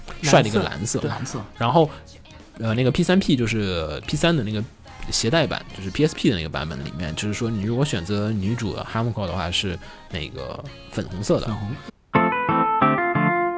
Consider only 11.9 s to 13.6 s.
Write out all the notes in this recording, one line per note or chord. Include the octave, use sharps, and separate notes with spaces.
F3 A3 C4 A4
B4
E3 A3 C4 A4
D3 A3 C4 G4
F4
D3 F3 A3 F4